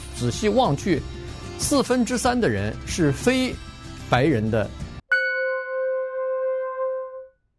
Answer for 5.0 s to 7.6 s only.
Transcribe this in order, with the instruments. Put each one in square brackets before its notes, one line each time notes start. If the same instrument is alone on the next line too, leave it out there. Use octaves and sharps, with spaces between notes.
[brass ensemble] C5 [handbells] F#6 C#7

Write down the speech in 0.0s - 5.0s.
仔细望去。四分之三的人是非白人的